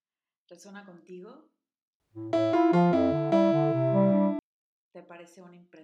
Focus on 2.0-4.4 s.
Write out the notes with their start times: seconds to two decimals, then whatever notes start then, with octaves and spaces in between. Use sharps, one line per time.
2.13 A2
2.33 A2 E4
2.53 E4 F4
2.73 F3 F4
2.92 F2 E4
3.12 D3
3.32 G3 E4
3.53 D3
3.72 C3
3.92 G3
4.12 D4